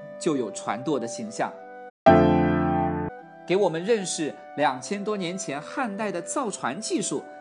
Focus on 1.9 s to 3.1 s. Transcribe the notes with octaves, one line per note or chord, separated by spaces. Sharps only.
F2 D3 F3 A3 E5 G5